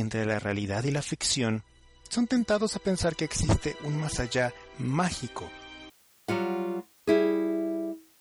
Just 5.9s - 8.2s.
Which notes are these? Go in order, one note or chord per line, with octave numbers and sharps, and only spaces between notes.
F#3 G3 F4 F#5
G3 E4 G#4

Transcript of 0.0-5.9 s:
entre la realidad y la ficción, son tentados a pensar que existe un más allá mágico